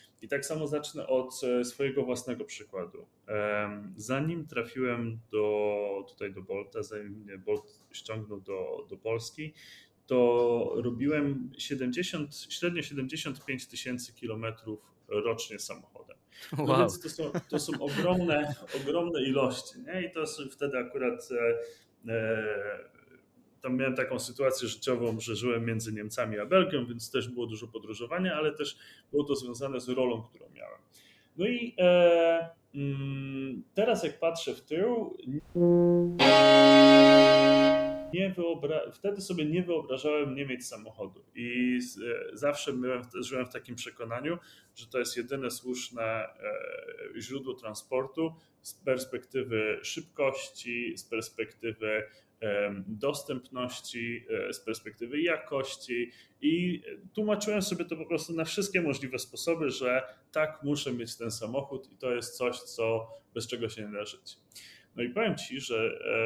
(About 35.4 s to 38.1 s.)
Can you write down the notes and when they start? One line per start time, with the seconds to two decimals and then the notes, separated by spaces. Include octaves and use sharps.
35.55 F3
36.20 C#3 C#4 D#4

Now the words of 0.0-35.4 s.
I tak samo zacznę od e, swojego własnego przykładu. Zanim trafiłem do, tutaj do Bolta, zanim mnie Bolt ściągnął do, do Polski, to robiłem 70, średnio 75 tysięcy kilometrów rocznie samochodem. No wow. więc to są, to są ogromne, ogromne ilości. Nie? I to wtedy akurat e, e, tam miałem taką sytuację życiową, że żyłem między Niemcami a Belgią, więc też było dużo podróżowania, ale też było to związane z rolą, którą miałem. No i e, teraz jak patrzę w tył,